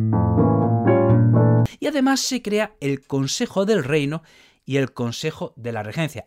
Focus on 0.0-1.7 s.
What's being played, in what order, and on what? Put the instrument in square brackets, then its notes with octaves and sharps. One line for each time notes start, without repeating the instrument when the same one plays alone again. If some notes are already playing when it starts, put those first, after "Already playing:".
Already playing: [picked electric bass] A2
[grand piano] F2
C#3 E3 A#3 C#4
A#2
G3 C#4 F4 C#5
[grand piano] G2 [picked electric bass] A#2
[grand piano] E3 A3 D4 A4